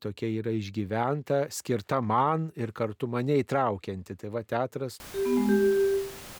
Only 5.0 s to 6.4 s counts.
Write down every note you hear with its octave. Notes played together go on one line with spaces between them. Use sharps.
G4
B3
G#3
G4